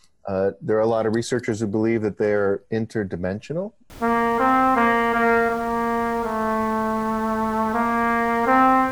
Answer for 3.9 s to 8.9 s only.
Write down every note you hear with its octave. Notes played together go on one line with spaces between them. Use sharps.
A#3
C4
A#3
A#3
A#3
A3
A#3
C4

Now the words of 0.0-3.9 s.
Uh, there are a lot of researchers who believe that they're interdimensional,